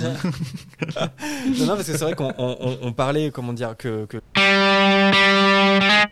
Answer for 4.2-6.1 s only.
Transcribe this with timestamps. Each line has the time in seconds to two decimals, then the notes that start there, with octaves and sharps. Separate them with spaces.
4.37 G3
5.13 G3
5.81 G3
5.89 G#3